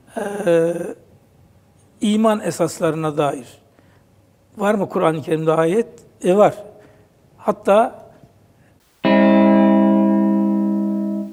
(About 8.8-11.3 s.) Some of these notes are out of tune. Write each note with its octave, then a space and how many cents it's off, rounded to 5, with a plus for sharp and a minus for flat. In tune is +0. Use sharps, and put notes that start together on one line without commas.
G#3 -45 C4 +40 E4 -25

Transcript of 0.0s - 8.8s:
e, iman esaslarına dair Var mı Kur'an-ı Kerim'de ayet? E var. Hatta